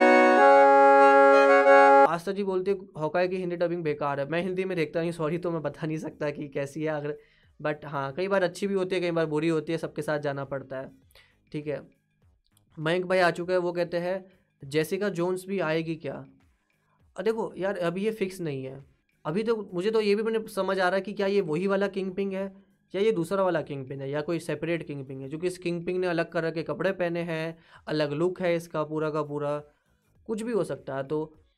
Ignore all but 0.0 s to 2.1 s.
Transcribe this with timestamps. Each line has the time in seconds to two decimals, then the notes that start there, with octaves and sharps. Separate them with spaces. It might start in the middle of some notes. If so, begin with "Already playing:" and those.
Already playing: B3 D#4 F#4 C#5 F#5
0.37 C#4 G#4
1.00 C#5
1.32 D#5 G#5
1.49 C#5 F#5
1.65 C#4 G#4 C#5 F#5